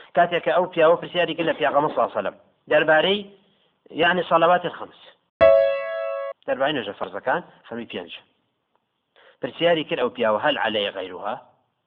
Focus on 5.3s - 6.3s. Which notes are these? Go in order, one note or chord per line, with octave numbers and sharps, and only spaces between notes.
C#5 E5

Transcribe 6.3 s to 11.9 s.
درباري نجا فرزة كان فمي بينجا فرسياري كلا أو بياو هل علي غيرها؟